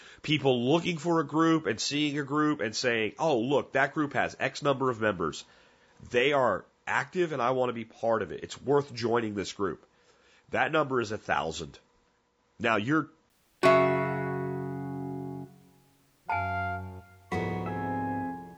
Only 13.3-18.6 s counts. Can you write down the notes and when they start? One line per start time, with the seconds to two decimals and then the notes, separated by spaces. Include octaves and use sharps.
13.63 F#2 C#3 F#4 E5
16.29 F#2 F5 G#5 A5
17.32 C2 F2 G#2 B3 F#4 B5 C#6
17.66 C4 G#4 E5 G#5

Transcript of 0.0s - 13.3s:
people looking for a group and seeing a group and saying, oh, look, that group has X number of members. They are active and I want to be part of it. It's worth joining this group. That number is a thousand. Now you're